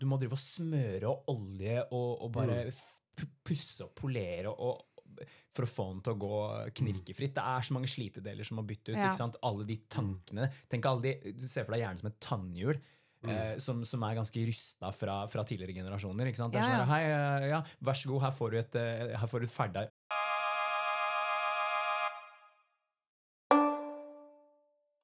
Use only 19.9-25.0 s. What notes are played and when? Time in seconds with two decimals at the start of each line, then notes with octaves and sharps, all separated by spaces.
20.11 D#5 F5 G#5 C6 D6 D#6
23.51 D4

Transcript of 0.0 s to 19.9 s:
Du må drive og smøre og olje og, og bare f- pusse og polere og, for å få den til å gå knirkefritt. Det er så mange slitedeler som må bytte ut. Ja. ikke sant? Alle de tankene. Tenk alle de, Du ser for deg hjernen som et tannhjul. Eh, som, som er ganske rysta fra, fra tidligere generasjoner. Ikke sant? Ja, sånn, ja. Hei, eh, ja, vær så god, her får du et, eh, får du et ferdig,